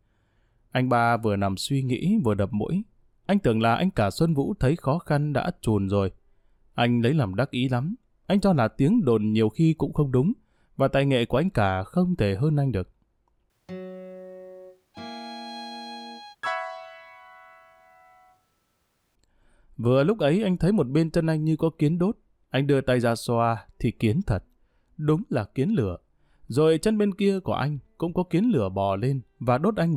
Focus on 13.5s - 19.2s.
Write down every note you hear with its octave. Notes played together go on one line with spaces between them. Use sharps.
F#3
A#3 E4 G#5
E5 F#5 B5 C#6 E6 G#6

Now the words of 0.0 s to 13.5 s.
Anh ba vừa nằm suy nghĩ vừa đập mũi. Anh tưởng là anh cả Xuân Vũ thấy khó khăn đã trùn rồi. Anh lấy làm đắc ý lắm. Anh cho là tiếng đồn nhiều khi cũng không đúng, và tài nghệ của anh cả không thể hơn anh được.